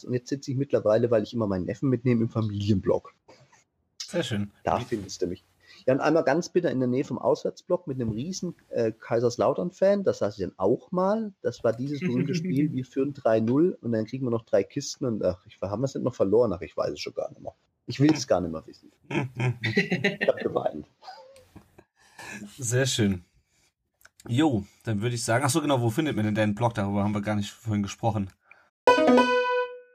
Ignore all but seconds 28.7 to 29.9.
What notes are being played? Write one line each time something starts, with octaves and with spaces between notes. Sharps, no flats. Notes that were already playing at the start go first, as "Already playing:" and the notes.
B4
D#4
B3
B4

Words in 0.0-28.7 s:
Und jetzt sitze ich mittlerweile, weil ich immer meinen Neffen mitnehme, im Familienblock. Sehr schön. Da findest du mich. Ja, und einmal ganz bitter in der Nähe vom Auswärtsblock mit einem riesen äh, Kaiserslautern-Fan. Das saß ich dann auch mal. Das war dieses berühmte Spiel. Wir führen 3-0 und dann kriegen wir noch drei Kisten. Und ach, ich, haben wir es nicht noch verloren? Ach, ich weiß es schon gar nicht mehr. Ich will es gar nicht mehr wissen. Ich habe geweint. Sehr schön. Jo, dann würde ich sagen, ach so genau, wo findet man denn deinen Blog? Darüber haben wir gar nicht vorhin gesprochen.